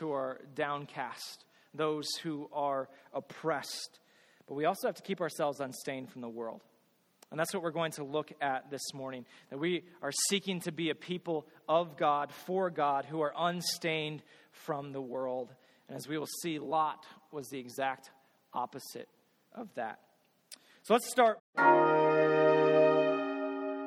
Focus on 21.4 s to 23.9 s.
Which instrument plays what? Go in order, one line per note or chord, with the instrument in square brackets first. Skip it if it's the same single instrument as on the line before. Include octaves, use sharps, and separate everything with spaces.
[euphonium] D#3 [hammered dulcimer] C#4 F4 A#4 [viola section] G4 D#5